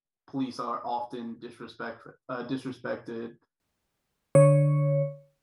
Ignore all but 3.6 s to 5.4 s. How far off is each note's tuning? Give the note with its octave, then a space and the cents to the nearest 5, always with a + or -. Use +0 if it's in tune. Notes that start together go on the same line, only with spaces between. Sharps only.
D3 +0 C#5 +0